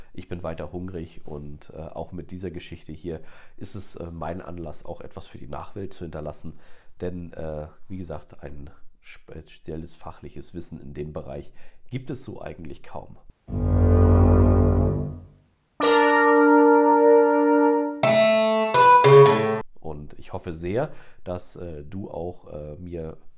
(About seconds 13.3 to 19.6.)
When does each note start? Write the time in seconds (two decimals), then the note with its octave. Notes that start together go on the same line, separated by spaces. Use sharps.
13.51 G1 F2
15.80 D4 A#4
18.03 A3
18.74 B4
19.04 C#3
19.26 A2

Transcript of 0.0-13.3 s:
ich bin weiter hungrig und äh, auch mit dieser Geschichte hier ist es äh, mein Anlass, auch etwas für die Nachwelt zu hinterlassen. Denn, äh, wie gesagt, ein spezielles fachliches Wissen in dem Bereich gibt es so eigentlich kaum.